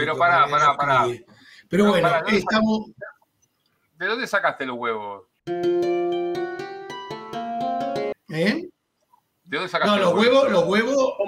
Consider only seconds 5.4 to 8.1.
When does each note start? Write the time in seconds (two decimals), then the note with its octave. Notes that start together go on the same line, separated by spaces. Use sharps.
5.47 F3
5.63 F4
5.82 D5
6.12 G5
6.35 F#4
6.59 G4
6.90 B5
7.11 A3
7.33 A#3
7.61 C4
7.80 C#4
7.96 G#3